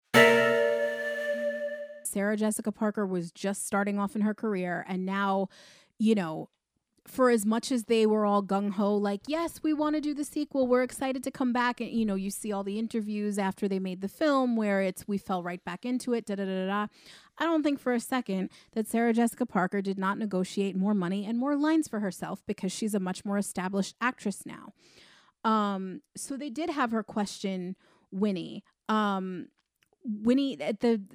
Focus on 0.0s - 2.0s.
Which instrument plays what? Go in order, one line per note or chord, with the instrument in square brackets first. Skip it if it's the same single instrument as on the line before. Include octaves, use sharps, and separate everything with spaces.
[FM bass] A#3 [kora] A4 A#4 E5 [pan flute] D5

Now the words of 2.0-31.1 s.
Sarah Jessica Parker was just starting off in her career. And now, you know, for as much as they were all gung ho, like, yes, we want to do the sequel, we're excited to come back. And, you know, you see all the interviews after they made the film where it's, we fell right back into it, da da da da. I don't think for a second that Sarah Jessica Parker did not negotiate more money and more lines for herself because she's a much more established actress now. Um, so they did have her question Winnie. Um, Winnie at the